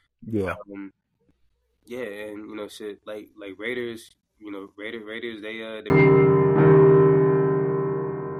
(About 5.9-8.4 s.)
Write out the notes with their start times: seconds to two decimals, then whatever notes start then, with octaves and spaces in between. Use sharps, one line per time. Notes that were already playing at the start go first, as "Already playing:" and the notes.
Already playing: F#1 F#2 D#3 G3 C7
6.56 F#1 F#2 D#3 G3